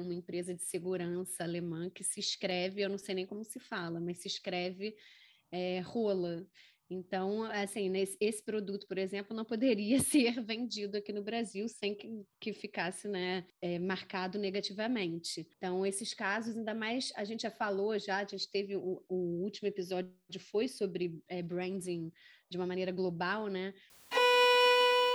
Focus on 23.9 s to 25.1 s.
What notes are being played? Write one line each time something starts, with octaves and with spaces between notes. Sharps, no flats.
B4